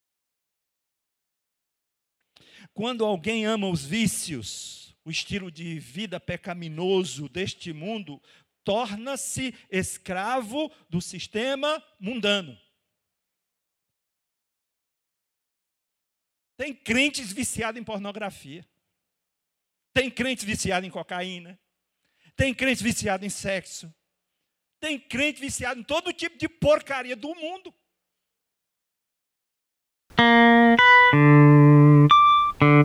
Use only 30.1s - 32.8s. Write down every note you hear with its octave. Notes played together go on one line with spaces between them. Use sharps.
A#3
B4
D3
D6
D3